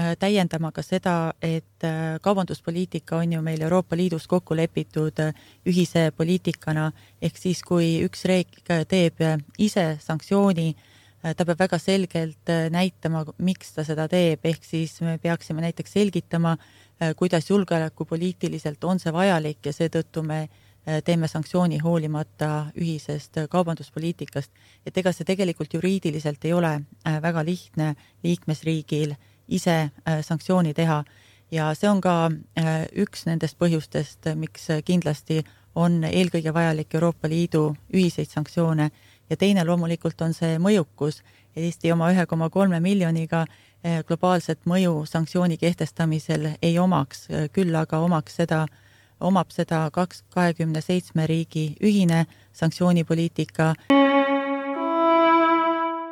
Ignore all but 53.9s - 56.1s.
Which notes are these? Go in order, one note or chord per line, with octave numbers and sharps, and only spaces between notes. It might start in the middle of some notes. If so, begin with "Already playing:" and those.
Already playing: C#4
E4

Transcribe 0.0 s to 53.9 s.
täiendama ka seda, et kaubanduspoliitika on ju meil Euroopa Liidus kokku lepitud ühise poliitikana, ehk siis, kui üks riik teeb ise sanktsiooni, ta peab väga selgelt näitama, miks ta seda teeb, ehk siis me peaksime näiteks selgitama, kuidas julgeolekupoliitiliselt on see vajalik ja seetõttu me Äh, teeme sanktsiooni hoolimata ühisest kaubanduspoliitikast, et ega see tegelikult juriidiliselt ei ole äh, väga lihtne liikmesriigil ise äh, sanktsiooni teha. Ja see on ka üks nendest põhjustest, miks kindlasti on eelkõige vajalik Euroopa Liidu ühiseid sanktsioone. Ja teine loomulikult on see mõjukus. Eesti oma ühe koma kolme miljoniga globaalset mõju sanktsiooni kehtestamisel ei omaks, küll aga omaks seda äh, omab seda kaks, kahekümne seitsme riigi ühine sanktsioonipoliitika